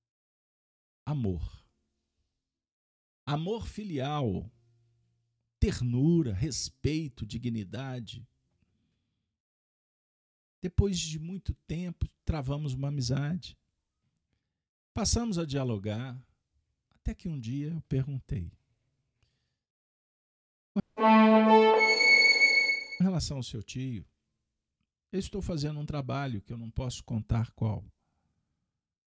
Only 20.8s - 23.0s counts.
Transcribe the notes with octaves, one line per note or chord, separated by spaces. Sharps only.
A3
A4
C#7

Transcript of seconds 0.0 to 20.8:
Amor. Amor filial, ternura, respeito, dignidade. Depois de muito tempo, travamos uma amizade. Passamos a dialogar, até que um dia eu perguntei: com